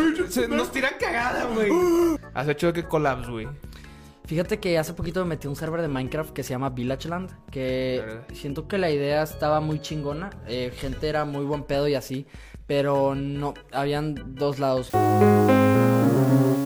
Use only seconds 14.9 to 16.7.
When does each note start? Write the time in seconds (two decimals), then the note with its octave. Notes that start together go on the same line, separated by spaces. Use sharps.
14.93 G#2 F#4
15.21 G#3
15.48 C4
15.75 A#2 G#3
16.02 C#3
16.16 C3
16.29 C#3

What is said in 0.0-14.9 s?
se- nos tiran cagada, güey. Has hecho de que collabs, güey. Fíjate que hace poquito me metí a un server de Minecraft que se llama Villageland. Que siento que la idea estaba muy chingona. eh, gente era muy buen pedo y así. Pero no, habían dos lados.